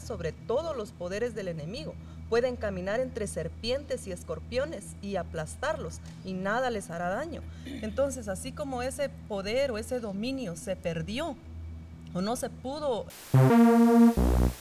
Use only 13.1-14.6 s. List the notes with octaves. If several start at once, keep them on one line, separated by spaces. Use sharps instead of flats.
C3
A#3
B1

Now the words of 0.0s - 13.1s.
sobre todos los poderes del enemigo. Pueden caminar entre serpientes y escorpiones y aplastarlos y nada les hará daño. Entonces, así como ese poder o ese dominio se perdió o no se pudo